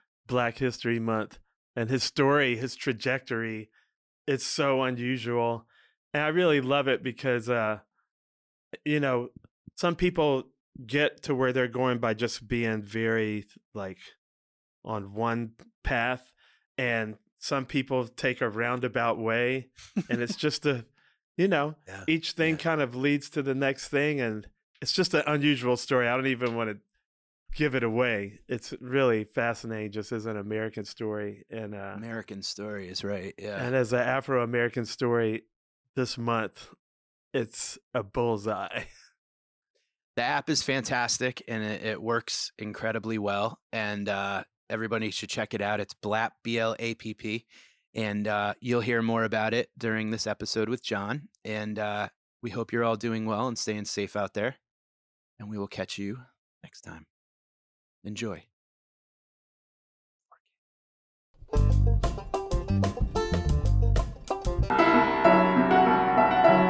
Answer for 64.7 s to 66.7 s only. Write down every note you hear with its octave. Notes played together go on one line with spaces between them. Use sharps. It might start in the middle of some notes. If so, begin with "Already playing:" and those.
Already playing: C2 C3
E4 E5
C2
F#3 E4 E5
C3
F#4 F#5
C2
C2 E5
F#5
F#3 E4 E5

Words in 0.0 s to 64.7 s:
Black History Month, and his story, his trajectory, it's so unusual, and I really love it because, uh, you know, some people get to where they're going by just being very like on one path, and some people take a roundabout way, and it's just a, you know, Yeah. each thing Yeah. kind of leads to the next thing, and it's just an unusual story. I don't even want to give it away. It's really fascinating, just as an American story, and uh, American story is right. Yeah. and as an Afro American story this month, it's a bullseye. the app is fantastic and it, it works incredibly well and uh, everybody should check it out it's BLAPP b-l-a-p-p and uh, you'll hear more about it during this episode with john. And uh, we hope you're all doing well and staying safe out there. And we will catch you next time. Enjoy.